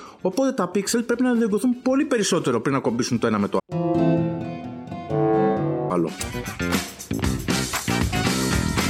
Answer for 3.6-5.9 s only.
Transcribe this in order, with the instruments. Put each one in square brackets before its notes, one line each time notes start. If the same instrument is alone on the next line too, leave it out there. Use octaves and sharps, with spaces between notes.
[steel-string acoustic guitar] E3 [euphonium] F3
[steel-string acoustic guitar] A3 C4
B2
B3 F4
B2
B3 F4
[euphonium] A2 [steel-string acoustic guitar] D3
[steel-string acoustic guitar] G3 C4 E4
[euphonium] B2 [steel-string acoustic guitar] D3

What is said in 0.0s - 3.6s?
οπότε τα pixel πρέπει να διωγγωθούν πολύ περισσότερο πριν να κομπήσουν το ένα με το